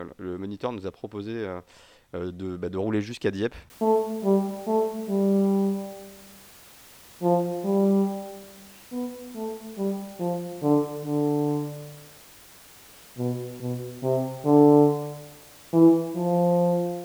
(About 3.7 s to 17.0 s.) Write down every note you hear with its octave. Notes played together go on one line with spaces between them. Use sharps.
A3
G3
A3
G3
F3
G3
B3
A3
G3
F3
D3
D3
B2
B2
C3
D3
E3
F3